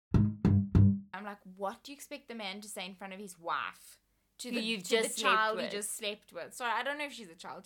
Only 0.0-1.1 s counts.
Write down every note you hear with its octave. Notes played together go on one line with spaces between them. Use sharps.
G#2
G2
G2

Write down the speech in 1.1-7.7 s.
I'm like, what do you expect the man to say in front of his wife? To the, you've to just the slept child with. just slept with. Sorry, I don't know if she's a child.